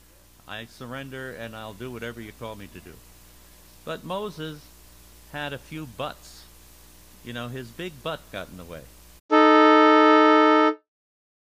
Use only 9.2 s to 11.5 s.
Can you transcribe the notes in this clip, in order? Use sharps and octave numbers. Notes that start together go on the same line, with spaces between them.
D#4 A4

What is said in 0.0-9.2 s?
I surrender and I'll do whatever you call me to do. But Moses had a few buts. You know, his big butt got in the way.